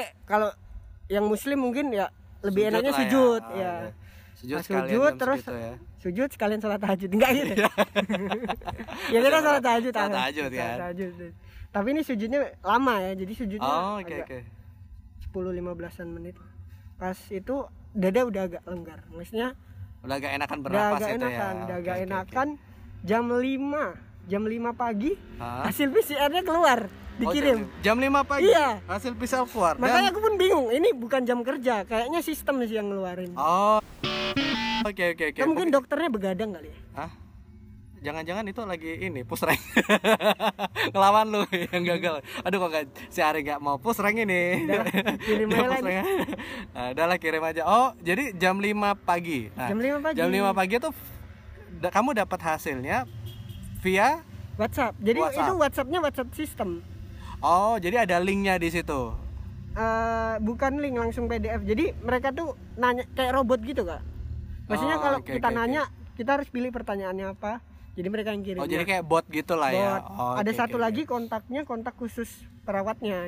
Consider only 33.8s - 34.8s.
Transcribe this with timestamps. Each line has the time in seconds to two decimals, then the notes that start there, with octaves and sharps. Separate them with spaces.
34.04 F#4 D5
34.37 C#4 D#4
34.53 A#3 A5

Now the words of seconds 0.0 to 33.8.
kalau yang muslim mungkin ya lebih Sujud enaknya ya. sujud Oh, ya, iya. Sujud Nah, sujud terus ya. sujud sekalian sholat tahajud enggak gitu ya kita sholat tahajud Sholat ah. tahajud, ya. Tahajud. tapi ini sujudnya lama ya jadi sujudnya Oh, oke agak oke. 10 15an menit pas itu dada udah agak lenggar maksudnya Udah agak enakan udah bernapas agak itu ya. enakan udah Oke, agak oke. enakan jam 5 jam 5 pagi Hah? hasil PCR-nya keluar Oh, dikirim jam, jam 5 pagi. Iya. Hasil PCR keluar. Dan- makanya aku pun bingung ini bukan jam kerja kayaknya sistem sih yang ngeluarin Oh,